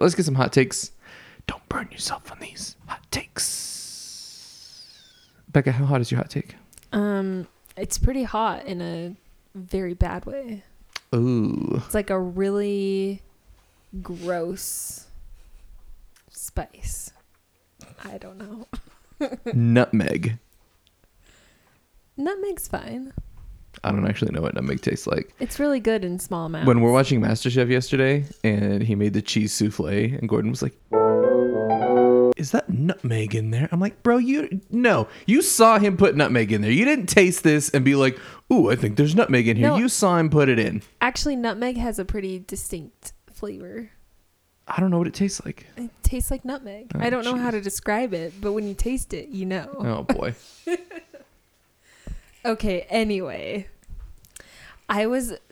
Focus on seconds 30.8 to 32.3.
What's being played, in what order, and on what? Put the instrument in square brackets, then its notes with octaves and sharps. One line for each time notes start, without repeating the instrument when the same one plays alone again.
[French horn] A2 [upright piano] A4
[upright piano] B4
[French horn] B2 [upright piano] C5
[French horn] A2
[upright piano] G5
[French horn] B2 [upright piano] F#5
[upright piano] F#5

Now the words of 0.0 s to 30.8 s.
Let's get some hot takes. Don't burn yourself on these hot takes. Becca, how hot is your hot take? Um, it's pretty hot in a very bad way. Ooh. It's like a really gross spice. I don't know. nutmeg. Nutmeg's fine. I don't actually know what nutmeg tastes like. It's really good in small amounts. When we're watching MasterChef yesterday and he made the cheese souffle and Gordon was like,